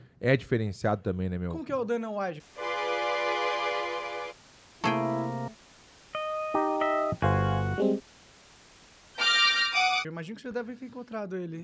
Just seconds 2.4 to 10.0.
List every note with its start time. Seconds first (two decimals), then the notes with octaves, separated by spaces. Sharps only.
2.59 F4 G#4 B4 D5 C6 D6
4.84 C3 A3 A#3 E4 G#4 G5
6.15 D#5
6.54 D#4 G4
6.81 D#5 E5
7.22 G1 F#4 C5 F5 G#5
7.78 G3 G#3 C4
9.19 D6 F6 G6 A#6
9.72 F#5 D6 D#6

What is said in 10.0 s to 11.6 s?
Eu imagino que você deve ter encontrado ele.